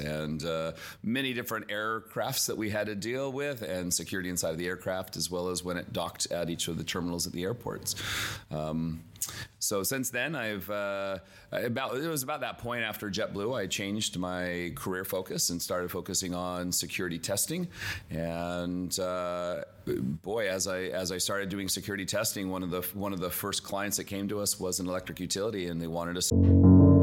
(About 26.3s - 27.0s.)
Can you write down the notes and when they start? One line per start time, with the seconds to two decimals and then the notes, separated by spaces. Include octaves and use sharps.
26.31 F#1
26.48 F#1
26.63 F#2
26.80 D3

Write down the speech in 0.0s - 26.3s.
and many different aircrafts that we had to deal with, and security inside of the aircraft as well as when it docked at each of the terminals at the airports. Um, so since then, I've uh, about it was about that point after JetBlue, I changed my career focus and started focusing on security testing. And uh, boy, as I as I started doing security testing, one of the one of the first clients that came to us was an electric utility, and they wanted us